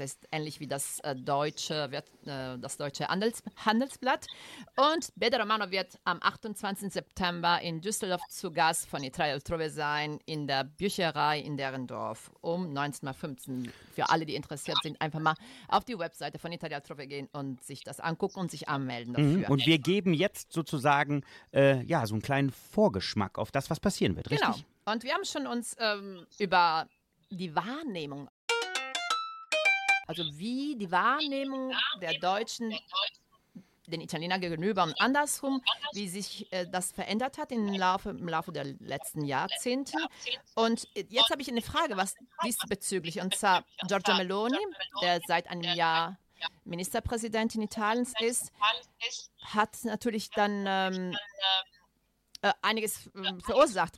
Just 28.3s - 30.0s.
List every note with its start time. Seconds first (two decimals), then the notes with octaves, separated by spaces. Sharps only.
28.49 A#4
28.62 F#4
28.75 C4
28.95 F5
29.10 E6
29.52 D#5
29.65 G5
29.89 G5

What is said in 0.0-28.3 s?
ist ähnlich wie das äh, deutsche, wird, äh, das deutsche Handels, Handelsblatt. Und Beda Romano wird am 28. September in Düsseldorf zu Gast von Italia Altrove sein, in der Bücherei in Derendorf um 19.15 Uhr. Für alle, die interessiert sind, einfach mal auf die Webseite von Italia Altrove gehen und sich das angucken und sich anmelden dafür. Und wir geben jetzt sozusagen äh, ja, so einen kleinen Vorgeschmack auf das, was passieren wird, richtig? Genau. Und wir haben schon uns ähm, über die Wahrnehmung,